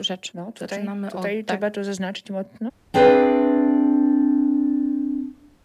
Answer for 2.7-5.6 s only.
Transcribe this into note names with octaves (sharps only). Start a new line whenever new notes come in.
C4 D4 G#4 B4 E5